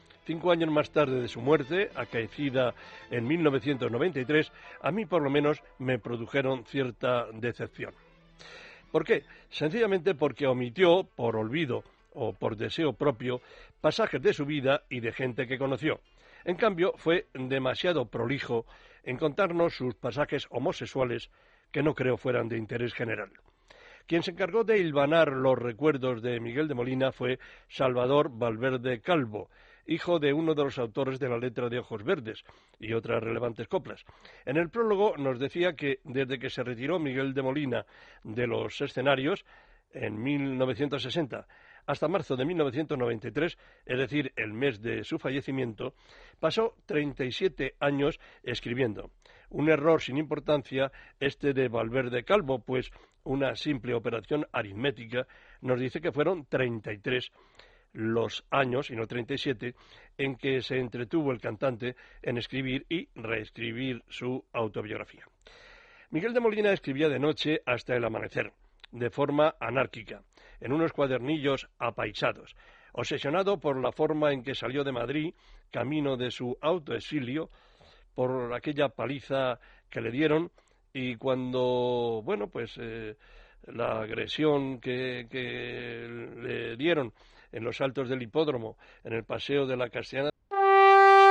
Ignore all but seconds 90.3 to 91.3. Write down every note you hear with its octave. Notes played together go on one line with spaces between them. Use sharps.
G4